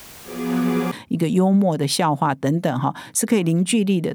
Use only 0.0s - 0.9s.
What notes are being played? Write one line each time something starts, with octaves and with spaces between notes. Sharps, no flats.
F3 F#3 B3 G#4 D6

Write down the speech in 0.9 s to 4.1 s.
一个幽默的笑话等等哈，是可以凝聚力的。